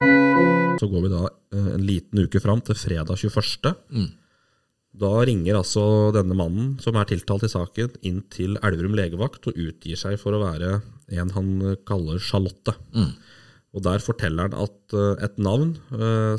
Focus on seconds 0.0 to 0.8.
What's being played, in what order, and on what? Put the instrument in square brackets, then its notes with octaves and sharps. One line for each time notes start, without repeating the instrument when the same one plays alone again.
[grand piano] C#3 [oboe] B4
[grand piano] F3 [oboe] B4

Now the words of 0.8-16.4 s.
så går vi da eh, en liten uke fram til fredag 21. Da ringer altså denne mannen, som er tiltalt i saken, inn til Elverum legevakt og utgir seg for å være en han kaller Charlotte. Og Der forteller han at eh, et navn, eh,